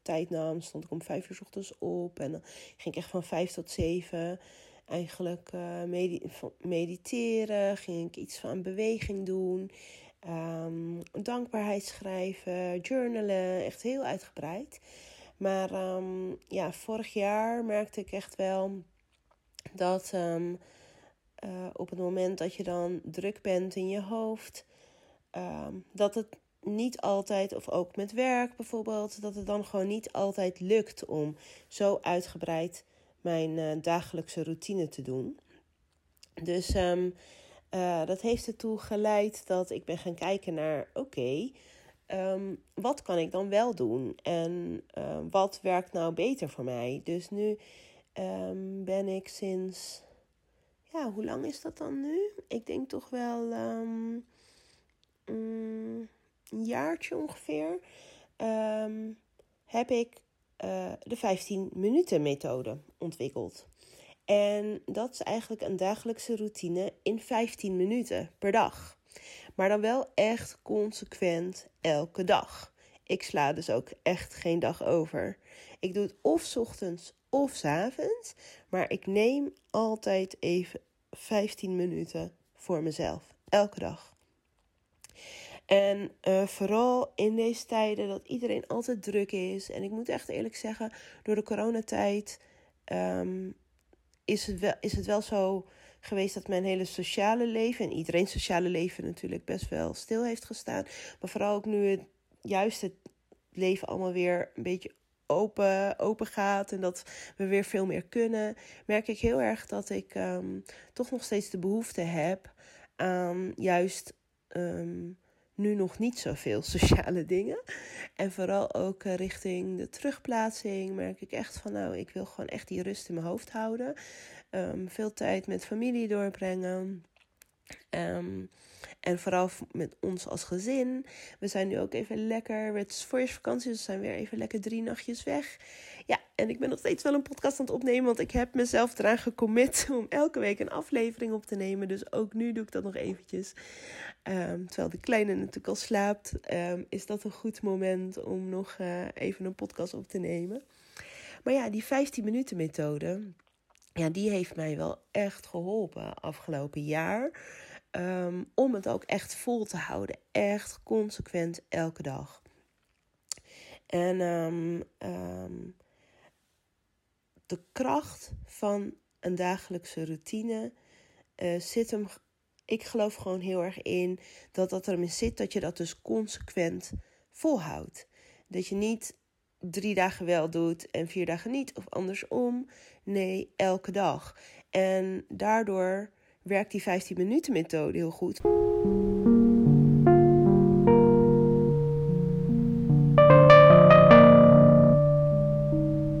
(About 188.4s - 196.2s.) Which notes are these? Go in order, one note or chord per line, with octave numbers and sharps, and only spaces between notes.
F4 G#4
G3
A#3
D3
F4
G3
A#3 A#4
D3
D3
F3
A#3
D3
D5
D3 C5
D5
F3 D#5
D#5
A#3 D5
D3
D3
G#3
D#4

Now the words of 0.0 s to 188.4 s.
tijd nam. Stond ik om vijf uur s ochtends op. En dan ging ik echt van vijf tot zeven eigenlijk uh, mediteren. Ging ik iets van beweging doen. Um, dankbaarheid schrijven, journalen. Echt heel uitgebreid. Maar um, ja, vorig jaar merkte ik echt wel dat um, uh, op het moment dat je dan druk bent in je hoofd, dat het niet altijd, of ook met werk bijvoorbeeld, dat het dan gewoon niet altijd lukt om zo uitgebreid mijn uh, dagelijkse routine te doen. Dus um, uh, dat heeft ertoe geleid dat ik ben gaan kijken naar: oké, um, wat kan ik dan wel doen? En uh, wat werkt nou beter voor mij? Dus nu um, ben ik sinds. Ja, hoe lang is dat dan nu? Ik denk toch wel. Um, een jaartje ongeveer, um, heb ik uh, de 15 minuten methode ontwikkeld. En dat is eigenlijk een dagelijkse routine in 15 minuten per dag. Maar dan wel echt consequent elke dag. Ik sla dus ook echt geen dag over. Ik doe het of ochtends of s avonds. Maar ik neem altijd even 15 minuten voor mezelf. Elke dag. En uh, vooral in deze tijden dat iedereen altijd druk is. En ik moet echt eerlijk zeggen, door de coronatijd um, is, het wel, is het wel zo geweest dat mijn hele sociale leven, en iedereen sociale leven natuurlijk best wel stil heeft gestaan. Maar vooral ook nu het juist het leven allemaal weer een beetje open, open gaat en dat we weer veel meer kunnen, merk ik heel erg dat ik um, toch nog steeds de behoefte heb aan juist. Um, nu nog niet zoveel sociale dingen. En vooral ook eh, richting de terugplaatsing merk ik echt van nou, ik wil gewoon echt die rust in mijn hoofd houden. Um, veel tijd met familie doorbrengen. Um, en vooral met ons als gezin. We zijn nu ook even lekker. Het is voorjaarsvakantie, dus we zijn weer even lekker drie nachtjes weg. Ja, en ik ben nog steeds wel een podcast aan het opnemen. Want ik heb mezelf eraan gecommit om elke week een aflevering op te nemen. Dus ook nu doe ik dat nog eventjes. Um, terwijl de kleine natuurlijk al slaapt, um, is dat een goed moment om nog uh, even een podcast op te nemen. Maar ja, die 15 minuten methode ja, die heeft mij wel echt geholpen afgelopen jaar. Um, om het ook echt vol te houden. Echt consequent elke dag. En um, um, de kracht van een dagelijkse routine uh, zit hem. Ik geloof gewoon heel erg in dat dat erin zit dat je dat dus consequent volhoudt. Dat je niet drie dagen wel doet en vier dagen niet, of andersom. Nee, elke dag. En daardoor werkt die 15 minuten methode heel goed.